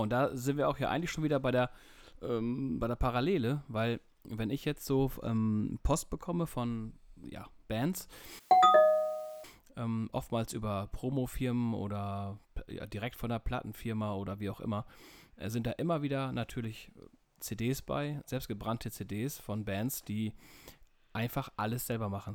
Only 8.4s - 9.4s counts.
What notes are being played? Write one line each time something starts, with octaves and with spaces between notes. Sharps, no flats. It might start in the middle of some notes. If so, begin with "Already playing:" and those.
F#5
D#6
D#5